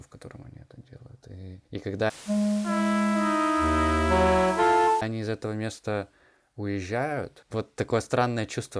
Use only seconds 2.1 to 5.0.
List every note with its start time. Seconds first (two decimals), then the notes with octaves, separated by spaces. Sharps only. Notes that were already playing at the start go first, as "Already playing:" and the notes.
2.28 G#3
2.67 G#3 E4
3.13 D#4
3.60 D#2
4.09 F#3
4.58 F4 A4 A5